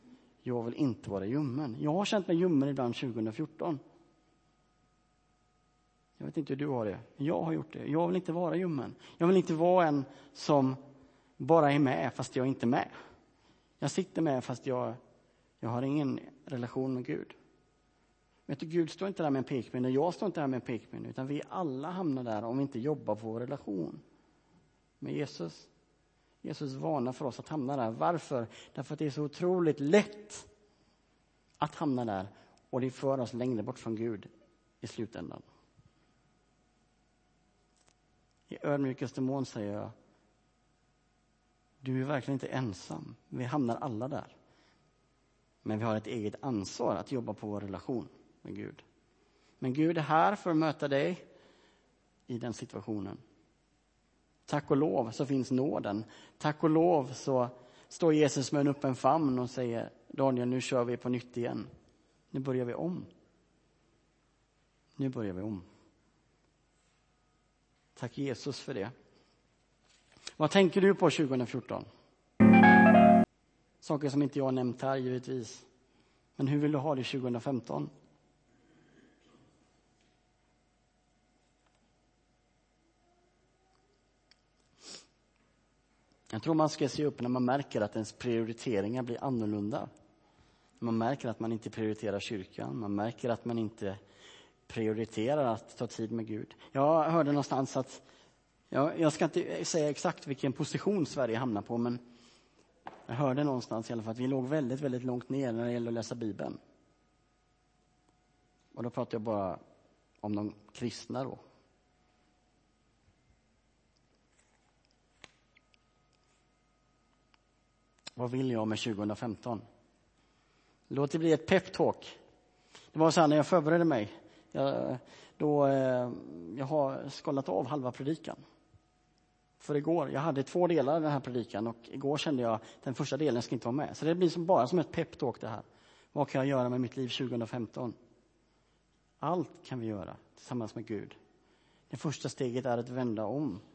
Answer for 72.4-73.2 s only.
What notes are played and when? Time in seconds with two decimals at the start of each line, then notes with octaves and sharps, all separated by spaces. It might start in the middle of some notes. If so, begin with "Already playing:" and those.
Already playing: A2 F#3 A3 C4
72.53 G5
72.63 F#5 G#5
72.86 E5
72.94 D#5 F5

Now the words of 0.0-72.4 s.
Jag vill inte vara ljummen. Jag har känt mig ljummen ibland 2014. Jag vet inte hur du har det, men jag har gjort det. Jag vill inte vara ljummen. Jag vill inte vara en som bara är med fast jag är inte med. Jag sitter med fast jag, jag har ingen relation med Gud. Vet du, Gud står inte där med en pekpinne, jag står inte där med en pekpinne, utan vi alla hamnar där om vi inte jobbar på vår relation med Jesus. Jesus varnar för oss att hamna där. Varför? Därför att det är så otroligt lätt att hamna där och det för oss längre bort från Gud i slutändan. I ödmjukaste mån säger jag, du är verkligen inte ensam. Vi hamnar alla där. Men vi har ett eget ansvar att jobba på vår relation med Gud. Men Gud är här för att möta dig i den situationen. Tack och lov så finns nåden. Tack och lov så står Jesus med en öppen famn och säger Daniel, nu kör vi på nytt igen. Nu börjar vi om. Nu börjar vi om. Tack Jesus för det. Vad tänker du på 2014?